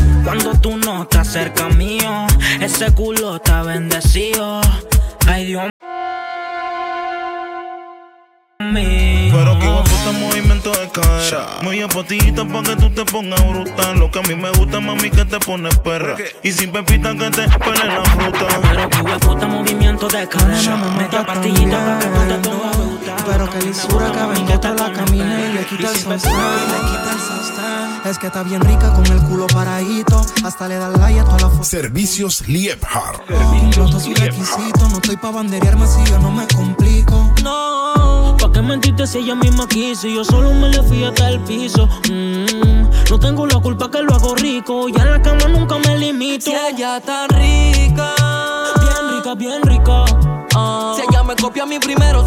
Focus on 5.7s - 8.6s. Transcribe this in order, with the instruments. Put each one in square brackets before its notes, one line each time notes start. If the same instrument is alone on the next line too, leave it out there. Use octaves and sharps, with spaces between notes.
[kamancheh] F4 F#5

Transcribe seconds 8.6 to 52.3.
mío. Pero que puta movimiento de cadera. Muy a potita pa' que tú te pongas bruta. Lo que a mí me gusta, mami, que te pones perra. Y sin pepita que te pele la fruta. Pero que puta movimiento de cadera. Media pastillita pa' que tú te pongas bruta. Pero que lisura que venga te la camina y le quita el sostén. Es que está bien rica con el culo paradito. Hasta le da like a toda la foto. Servicios todos sus requisitos. No estoy pa' banderearme si yo no me complico. No, ¿pa' qué mentirte si ella misma quiso? Y yo solo me le fui hasta el piso. Mm, no tengo la culpa que lo hago rico. Y en la cama nunca me limito. Si ella tan rica, Bien rica, bien rica. Ah. si ella me copia a mí primero,